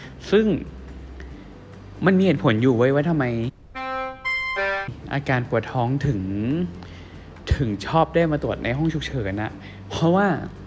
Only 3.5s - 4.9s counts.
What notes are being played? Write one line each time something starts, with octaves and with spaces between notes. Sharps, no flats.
C4
C6
G3